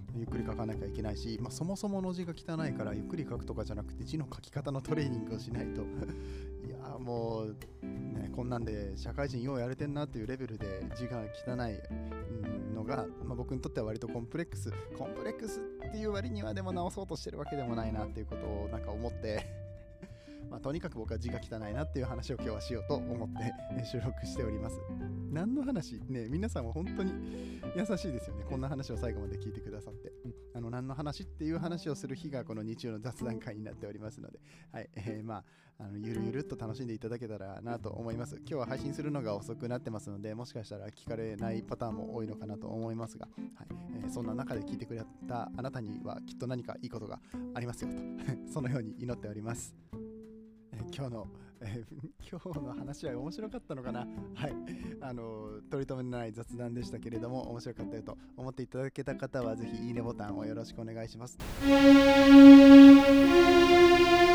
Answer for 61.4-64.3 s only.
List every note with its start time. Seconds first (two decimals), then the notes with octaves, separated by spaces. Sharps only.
61.59 C#4
63.22 F4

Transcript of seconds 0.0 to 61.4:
ゆっくり書かなきゃいけないし、まあ、そもそもの字が汚いからゆっくり書くとかじゃなくて字の書き方のトレーニングをしないと。いやもう、ね、こんなんで社会人ようやれてんなっていうレベルで字が汚い。のが、まあ、僕にとっては割とコンプレックスコンプレックスっていう割にはでも直そうとしてるわけでもないなっていうことをなんか思ってまあ、とにかく僕は字が汚いなっていう話を今日はしようと思って 収録しております。何の話？ね皆さんは本当に優しいですよね。こんな話を最後まで聞いてくださって、うん、あの何の話っていう話をする日がこの日曜の雑談会になっておりますので。はい、えー、まああのゆるゆるっと楽しんでいただけたらなと思います。今日は配信するのが遅くなってますのでもしかしたら聞かれないパターンも多いのかなと思いますが、はい。えー、そんな中で聞いてくれたあなたにはきっと何かいいことがありますよと。そのように祈っております。今日の、えー、 今日の話は面白かったのかな？はい。あの取り留めのない雑談でしたけれども面白かったよと思っていただけた方はぜひいいねボタンをよろしくお願いします。